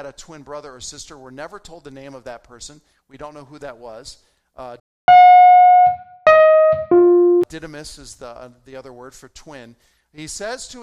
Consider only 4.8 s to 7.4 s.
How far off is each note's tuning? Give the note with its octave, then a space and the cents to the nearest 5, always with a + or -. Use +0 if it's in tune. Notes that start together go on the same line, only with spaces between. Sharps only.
F#5 -40
D#5 +15
F4 +10